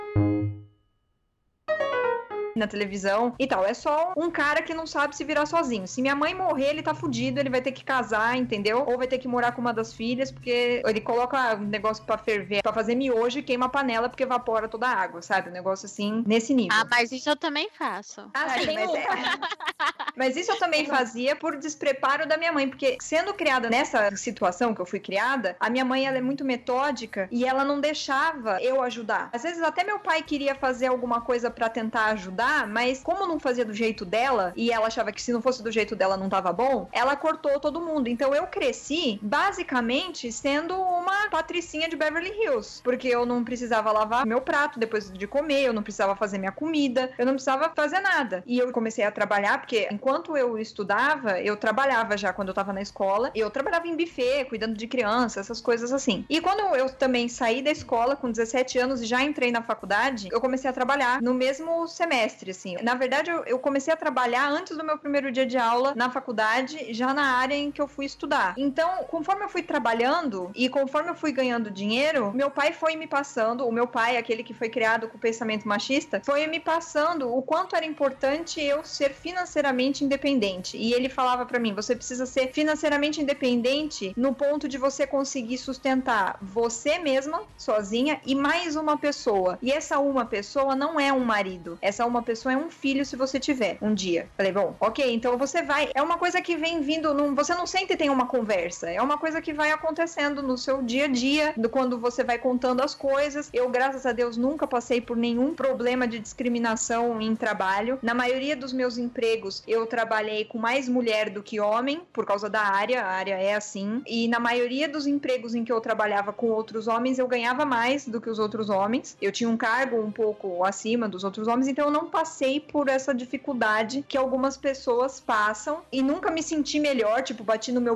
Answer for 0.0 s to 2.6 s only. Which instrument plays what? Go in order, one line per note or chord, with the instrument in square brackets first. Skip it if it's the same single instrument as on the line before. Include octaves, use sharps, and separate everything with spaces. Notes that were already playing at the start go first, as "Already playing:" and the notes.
Already playing: [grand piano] G#4
[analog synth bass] G#2
[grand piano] D#5
C#5
B4
A#4
G#4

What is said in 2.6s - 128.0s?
na televisão e tal. É só um cara que não sabe se virar sozinho. Se minha mãe morrer, ele tá fudido, ele vai ter que casar, entendeu? Ou vai ter que morar com uma das filhas, porque ele coloca um negócio pra ferver, pra fazer miojo e queima a panela porque evapora toda a água, sabe? Um negócio assim, nesse nível. Ah, mas isso eu também faço. Ah, sim, mas, é- mas isso eu também fazia por despreparo da minha mãe, porque sendo criada nessa situação que eu fui criada, a minha mãe ela é muito metódica e ela não deixava eu ajudar. Às vezes até meu pai queria fazer alguma coisa pra tentar ajudar, mas como não fazia do jeito dela e ela achava que se não fosse do jeito dela não tava bom, ela cortou todo mundo. Então eu cresci basicamente sendo uma patricinha de Beverly Hills, porque eu não precisava lavar meu prato depois de comer, eu não precisava fazer minha comida, eu não precisava fazer nada. E eu comecei a trabalhar porque enquanto eu estudava, eu trabalhava já quando eu tava na escola, eu trabalhava em buffet, cuidando de criança, essas coisas assim. E quando eu também saí da escola com 17 anos e já entrei na faculdade, eu comecei a trabalhar no mesmo semestre, assim. Na verdade, eu, eu comecei a trabalhar antes do meu primeiro dia de aula na faculdade, já na área em que eu fui estudar. Então, conforme eu fui trabalhando e conforme eu fui ganhando dinheiro, meu pai foi me passando, o meu pai, aquele que foi criado com o pensamento machista, foi me passando o quanto era importante eu ser financeiramente independente. E ele falava para mim: você precisa ser financeiramente independente no ponto de você conseguir sustentar você mesma, sozinha, e mais uma pessoa. E essa uma pessoa não é um marido. Essa uma pessoa é um filho se você tiver um dia. Falei, bom, ok, então você vai. É uma coisa que vem vindo. Num, você não sente e tem uma conversa. É uma coisa que vai acontecendo no seu dia a dia, do, quando você vai contando as coisas. Eu, graças a Deus, nunca passei por nenhum problema de discriminação em trabalho. Na maioria dos meus empregos, eu trabalhei com mais mulher do que homem, por causa da área. A área é assim. E na maioria dos empregos em que eu trabalhava com outros homens, eu ganhava mais do que os outros homens. Eu tinha um cargo um pouco acima dos outros homens, então eu não passei por essa dificuldade que algumas pessoas passam e nunca me senti melhor, tipo, bati no meu